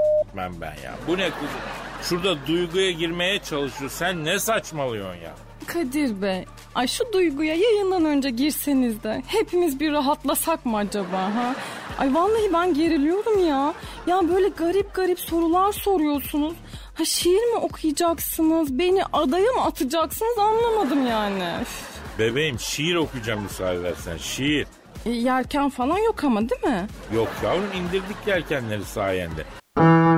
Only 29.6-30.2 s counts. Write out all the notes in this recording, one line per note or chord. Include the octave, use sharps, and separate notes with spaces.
E3